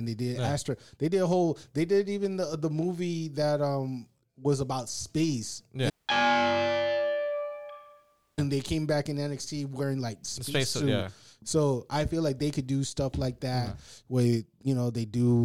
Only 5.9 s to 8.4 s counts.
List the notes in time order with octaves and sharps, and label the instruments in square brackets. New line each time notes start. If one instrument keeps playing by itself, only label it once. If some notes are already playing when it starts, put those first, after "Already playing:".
[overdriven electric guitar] D5 G#5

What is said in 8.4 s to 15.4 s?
and they came back in NXT wearing like space, space suit, yeah. So I feel like they could do stuff like that, where you know they do